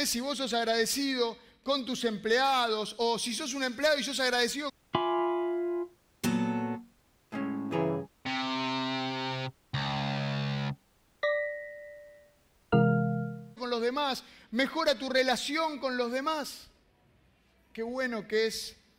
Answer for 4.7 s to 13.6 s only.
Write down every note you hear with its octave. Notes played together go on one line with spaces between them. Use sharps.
F4 E5 G#5 B5 D6
A#2 F#3 B3 A4 C#5 A5
A2 G#3 C#4
G2 C#3 E3 G#4 A#5
C3
C#2
D5 A#6 B6
C3 E3 G#3 A#4 F5 F6